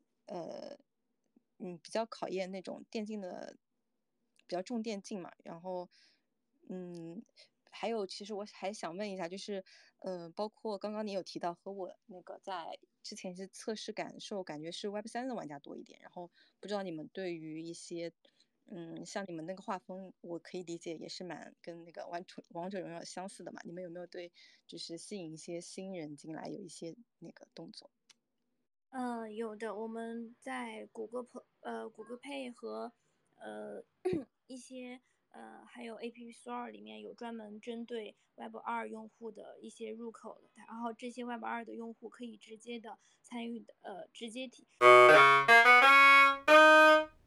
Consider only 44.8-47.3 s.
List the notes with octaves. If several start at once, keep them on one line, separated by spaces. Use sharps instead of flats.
B2
D#3
C#3
A#3
B3
C#4
D#4